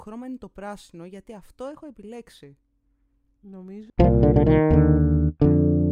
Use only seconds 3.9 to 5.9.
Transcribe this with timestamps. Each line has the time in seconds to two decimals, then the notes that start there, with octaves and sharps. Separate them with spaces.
3.99 C2 F3
4.04 A#2
4.23 D3
4.36 D3
4.46 D#3
4.71 D#2 D3
5.41 F2 D3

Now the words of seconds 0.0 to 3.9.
χρώμα είναι το πράσινο, γιατί αυτό έχω επιλέξει. Νομίζω